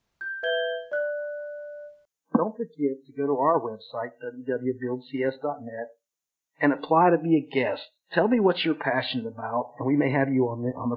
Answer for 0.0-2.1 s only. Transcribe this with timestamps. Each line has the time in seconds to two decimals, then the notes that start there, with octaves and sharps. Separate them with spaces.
0.21 G6
0.43 B4 E5 G6 G#6 G7
0.92 D5 F#6